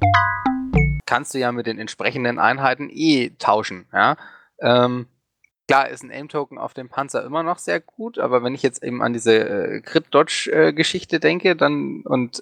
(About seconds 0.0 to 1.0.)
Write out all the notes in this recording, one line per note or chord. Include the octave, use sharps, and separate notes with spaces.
G2 F5
B5 C6 D#6 F#6 G#6 B6
C4
A#1 D3 C#7